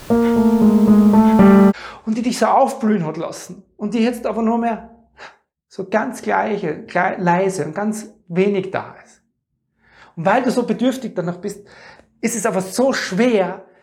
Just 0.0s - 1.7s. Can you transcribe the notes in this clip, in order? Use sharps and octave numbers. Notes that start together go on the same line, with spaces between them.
A#3
A3
G#3
G#3
A3
G3